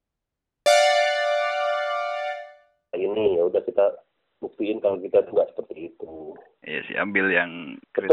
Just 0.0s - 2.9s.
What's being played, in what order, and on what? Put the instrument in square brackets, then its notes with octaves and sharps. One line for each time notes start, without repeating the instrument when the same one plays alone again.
[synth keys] D5 F5 F#5